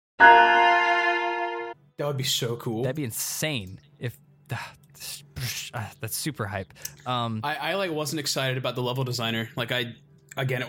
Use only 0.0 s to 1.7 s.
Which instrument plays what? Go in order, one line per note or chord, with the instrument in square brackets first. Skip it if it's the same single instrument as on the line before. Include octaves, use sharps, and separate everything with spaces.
[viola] F4 [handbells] A#4 F5 A5 [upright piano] A#5 F#6 G#6